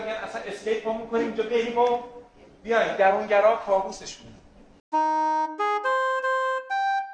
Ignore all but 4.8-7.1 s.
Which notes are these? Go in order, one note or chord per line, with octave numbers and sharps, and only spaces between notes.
D#4
G#4
C5
C5
G5